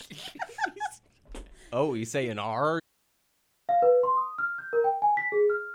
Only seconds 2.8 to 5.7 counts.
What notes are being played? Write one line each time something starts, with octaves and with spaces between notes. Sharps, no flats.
F5
B4
C6
D#6
F6
G6
A#4
G5
G#5
B6
G#4
F6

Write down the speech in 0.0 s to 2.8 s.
Oh, he's saying R.